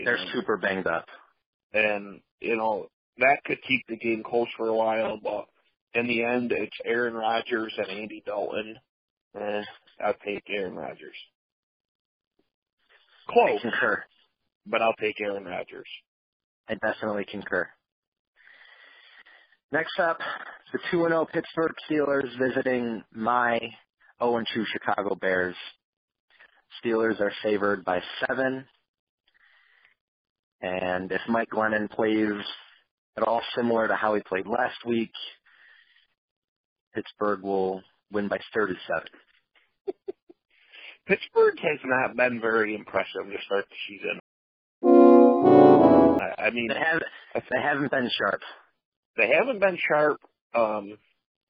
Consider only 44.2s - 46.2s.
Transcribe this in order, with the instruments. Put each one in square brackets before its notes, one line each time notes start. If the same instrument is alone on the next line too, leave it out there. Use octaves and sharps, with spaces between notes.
[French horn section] B3 C#4 F4
A2 C#3 G3 C4 D4 F#4
E2 A#2 E3 C#4 D#4 E4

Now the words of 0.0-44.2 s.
They're night. super banged up. and you know that could keep the game close for a while. But in the end, it's Aaron Rodgers and Andy Dalton. Eh, I'll take Aaron Rodgers. I Close, concur. but I'll take Aaron Rodgers. I definitely concur. Next up, the 2-0 Pittsburgh Steelers visiting my 0-2 Chicago Bears. Steelers are favored by seven. And if Mike Glennon plays at all similar to how he played last week, Pittsburgh will win by 37. Pittsburgh has not been very impressive to start the season.